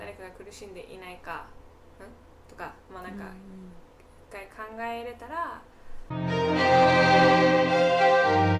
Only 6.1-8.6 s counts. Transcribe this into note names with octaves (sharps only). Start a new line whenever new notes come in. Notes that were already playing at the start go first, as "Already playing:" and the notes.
Already playing: F2 C3 F3 D#4
A#4
G4 C5
C5 F5
G4 C5
G2 F3 D#4 A#4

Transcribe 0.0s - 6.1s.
誰かが苦しんでいないか、ん？とかまあなんかうん一回考えれたらなん